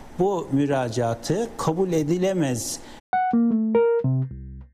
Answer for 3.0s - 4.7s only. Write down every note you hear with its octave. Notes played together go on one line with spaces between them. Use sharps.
F#5
A#3
A3
A#4
C3
C2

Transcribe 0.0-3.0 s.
bu müracaatı kabul edilemez